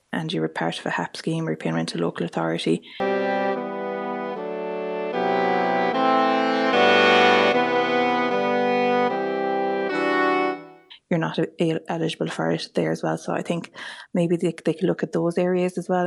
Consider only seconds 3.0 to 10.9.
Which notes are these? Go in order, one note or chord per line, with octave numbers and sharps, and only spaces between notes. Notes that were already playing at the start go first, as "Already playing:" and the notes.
Already playing: B2 G3 C4 G4
E3 G3 B3
F#3 A3 D4
C3 F#3 B3 E4 G4
E3 A3 C4
A2 G3 B3 D4 F#4
C3 E3 B3
D3 G3 B3
E3 G3 C4 G4
E3 G3 D4 F#4